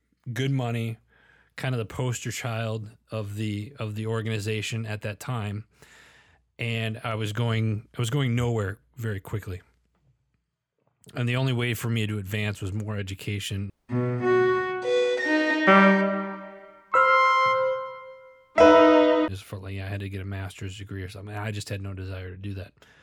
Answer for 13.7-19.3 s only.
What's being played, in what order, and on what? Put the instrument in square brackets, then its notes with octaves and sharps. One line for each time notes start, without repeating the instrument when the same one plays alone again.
[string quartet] B2
F#4
B4
D#4 A#6
[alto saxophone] G3 [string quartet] D#4
[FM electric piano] C5 B5 [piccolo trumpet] C6 [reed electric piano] E6 F6
[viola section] D#4 [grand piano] B4 E5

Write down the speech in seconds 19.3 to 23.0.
Is for like I had to get a master's degree or something. I just had no desire to do that.